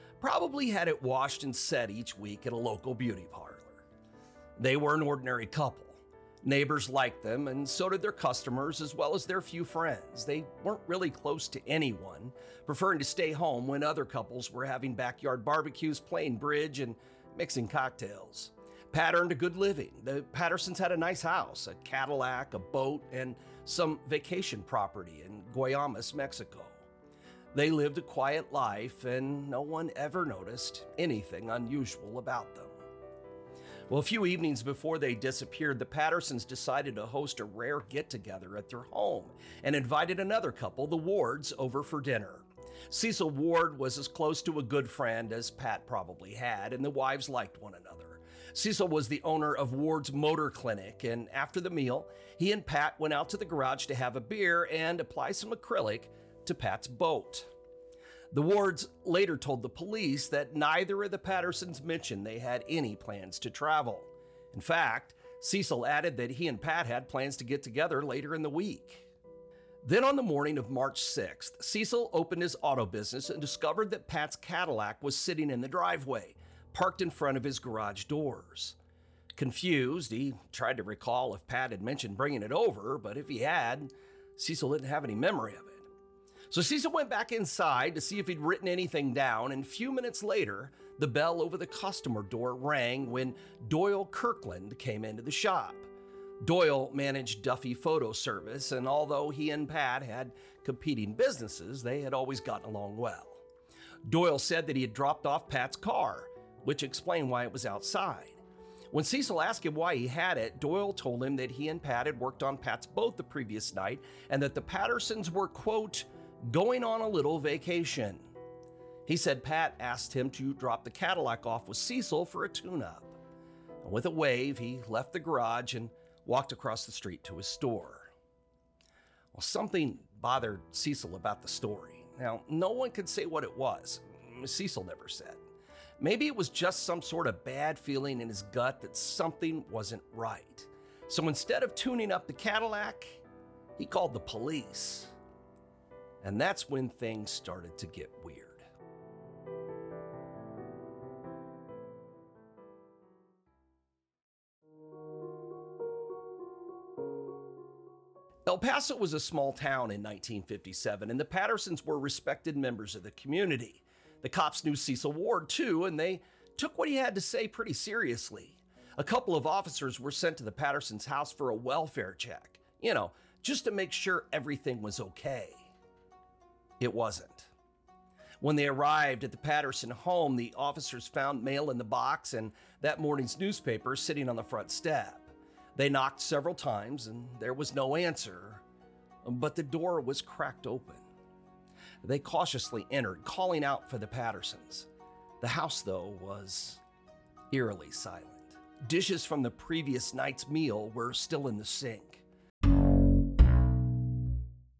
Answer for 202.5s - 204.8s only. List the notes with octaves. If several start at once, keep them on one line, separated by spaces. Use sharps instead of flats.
F#1
B1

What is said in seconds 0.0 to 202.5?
probably had it washed and set each week at a local beauty parlor. They were an ordinary couple. Neighbors liked them, and so did their customers, as well as their few friends. They weren't really close to anyone, preferring to stay home when other couples were having backyard barbecues, playing bridge, and mixing cocktails. Pat earned a good living. The Pattersons had a nice house, a Cadillac, a boat, and some vacation property in Guaymas, Mexico. They lived a quiet life, and no one ever noticed anything unusual about them. Well, a few evenings before they disappeared, the Pattersons decided to host a rare get together at their home and invited another couple, the Wards, over for dinner. Cecil Ward was as close to a good friend as Pat probably had, and the wives liked one another. Cecil was the owner of Ward's Motor Clinic, and after the meal, he and Pat went out to the garage to have a beer and apply some acrylic to Pat's boat. The Wards later told the police that neither of the Pattersons mentioned they had any plans to travel. In fact, Cecil added that he and Pat had plans to get together later in the week. Then on the morning of March 6th, Cecil opened his auto business and discovered that Pat's Cadillac was sitting in the driveway, parked in front of his garage doors. Confused, he tried to recall if Pat had mentioned bringing it over, but if he had, Cecil didn't have any memory of it. So Cecil went back inside to see if he'd written anything down, and a few minutes later, the bell over the customer door rang when Doyle Kirkland came into the shop. Doyle managed Duffy Photo Service, and although he and Pat had competing businesses, they had always gotten along well. Doyle said that he had dropped off Pat's car, which explained why it was outside. When Cecil asked him why he had it, Doyle told him that he and Pat had worked on Pat's boat the previous night and that the Pattersons were, quote, going on a little vacation. He said Pat asked him to drop the Cadillac off with Cecil for a tune up. With a wave, he left the garage and walked across the street to his store. Well, something bothered Cecil about the story. Now, no one could say what it was. Cecil never said. Maybe it was just some sort of bad feeling in his gut that something wasn't right. So instead of tuning up the Cadillac, he called the police. And that's when things started to get weird. El Paso was a small town in 1957, and the Pattersons were respected members of the community. The cops knew Cecil Ward too, and they took what he had to say pretty seriously. A couple of officers were sent to the Pattersons' house for a welfare check, you know, just to make sure everything was okay. It wasn't. When they arrived at the Patterson home, the officers found mail in the box and that morning's newspaper sitting on the front step. They knocked several times and there was no answer, but the door was cracked open. They cautiously entered, calling out for the Pattersons. The house, though, was eerily silent. Dishes from the previous night's meal were still in the sink.